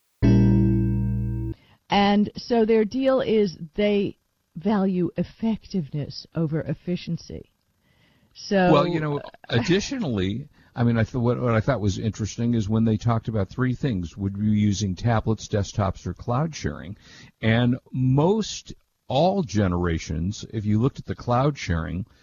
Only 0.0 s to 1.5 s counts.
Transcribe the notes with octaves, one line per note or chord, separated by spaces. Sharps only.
A#1 A#2 G3 C#4 E4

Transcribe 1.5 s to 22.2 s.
And so their deal is they value effectiveness over efficiency. So well, you know, additionally, I mean, I th- what, what I thought was interesting is when they talked about three things: would be using tablets, desktops, or cloud sharing? And most all generations, if you looked at the cloud sharing,